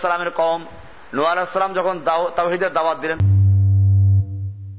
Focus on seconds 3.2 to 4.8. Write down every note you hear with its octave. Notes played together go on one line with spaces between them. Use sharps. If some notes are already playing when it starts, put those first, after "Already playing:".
Already playing: G2